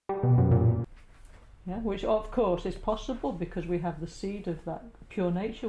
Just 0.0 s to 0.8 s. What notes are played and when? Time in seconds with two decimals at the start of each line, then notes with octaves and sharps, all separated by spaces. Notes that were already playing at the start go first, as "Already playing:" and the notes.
0.09 G3
0.23 B2
0.38 F#2
0.51 A#2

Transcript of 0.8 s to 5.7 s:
Yeah, which of course is possible because we have the seed of that pure nature